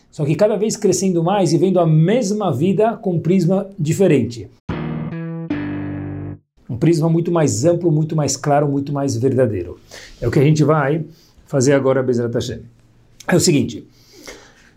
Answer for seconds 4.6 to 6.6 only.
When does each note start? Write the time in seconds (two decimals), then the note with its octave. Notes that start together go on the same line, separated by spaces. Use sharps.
4.69 D#1 A#1 A#2 D#3
5.11 E3
5.50 G1 G2 A#2 D4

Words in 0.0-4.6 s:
só que cada vez crescendo mais e vendo a mesma vida com um prisma diferente.